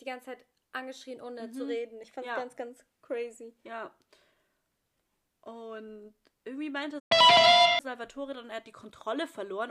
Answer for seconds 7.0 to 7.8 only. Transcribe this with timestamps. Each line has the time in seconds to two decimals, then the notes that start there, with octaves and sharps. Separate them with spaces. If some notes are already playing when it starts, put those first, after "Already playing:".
7.12 E5
7.20 B5
7.29 F5
7.37 E5
7.45 F5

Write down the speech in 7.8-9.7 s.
Salvatore dann, er hat die Kontrolle verloren.